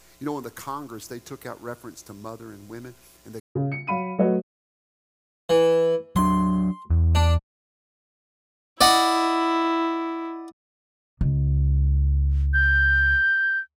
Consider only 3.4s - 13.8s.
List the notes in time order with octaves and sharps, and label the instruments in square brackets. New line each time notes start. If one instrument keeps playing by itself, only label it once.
[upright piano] C#3
C#7
F#3 F5 B5 D#7
F#3 A3 F#4 B4 C#5 D#5
[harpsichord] E3
[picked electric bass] F#3 D4 [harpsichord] C6
[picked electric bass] E2
[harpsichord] D4
[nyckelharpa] E4 [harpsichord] D5 D#5 F#5
[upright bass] C#2
[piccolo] G6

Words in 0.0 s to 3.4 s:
You know, in the Congress, they took out reference to mother and women, and they